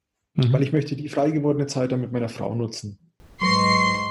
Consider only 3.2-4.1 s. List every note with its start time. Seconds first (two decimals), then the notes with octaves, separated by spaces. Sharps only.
3.42 G#2 F#3 B4 C6 C#6 A#6 C7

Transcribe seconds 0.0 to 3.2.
mhm. weil ich möchte die frei gewordene Zeit dann mit meiner Frau nutzen.